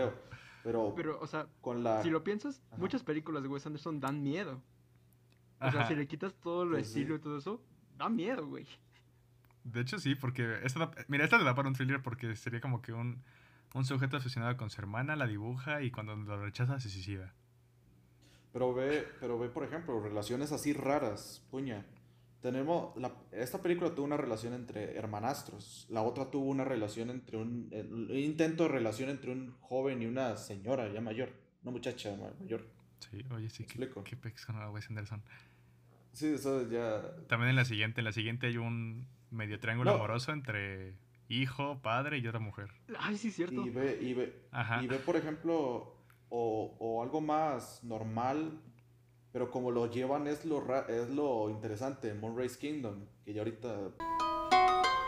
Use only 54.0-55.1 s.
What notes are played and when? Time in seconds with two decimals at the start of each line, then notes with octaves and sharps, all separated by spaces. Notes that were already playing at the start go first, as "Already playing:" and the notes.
Already playing: E4 B5
54.20 D#5
54.51 F#4 C6
54.68 D#6
54.84 C5 C6